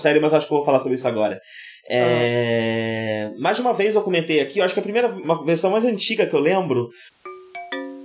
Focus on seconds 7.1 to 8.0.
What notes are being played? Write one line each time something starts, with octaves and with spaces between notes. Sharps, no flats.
F#4
F5
C#4 F#4 C5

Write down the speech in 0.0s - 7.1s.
série, mas acho que eu vou falar sobre isso agora. É... Mais de uma vez eu comentei aqui, eu acho que a primeira uma versão mais antiga que eu lembro